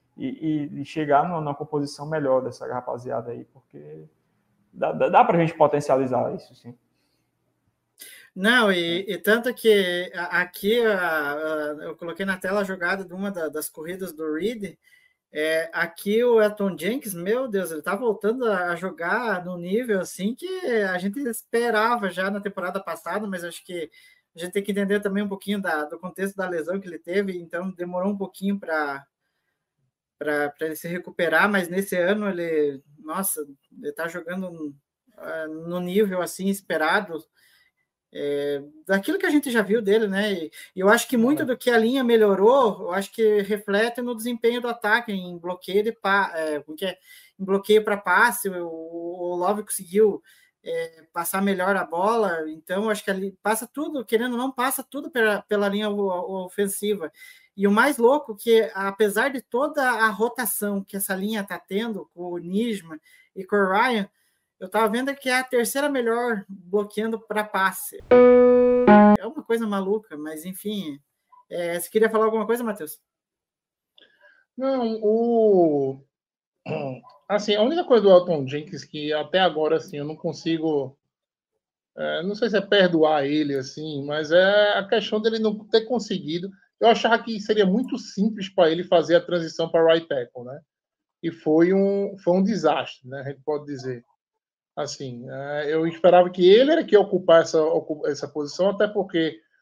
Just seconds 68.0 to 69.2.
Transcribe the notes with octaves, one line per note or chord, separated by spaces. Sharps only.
B3
G#3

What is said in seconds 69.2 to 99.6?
É uma coisa maluca, mas enfim. É, você queria falar alguma coisa, Matheus? Não, o. Assim, a única coisa do Elton Jenkins que até agora assim, eu não consigo. É, não sei se é perdoar ele, assim, mas é a questão dele não ter conseguido eu achava que seria muito simples para ele fazer a transição para right tackle, né? E foi um, foi um desastre, né? A gente pode dizer. Assim, é, eu esperava que ele era que ia ocupar essa, essa posição, até porque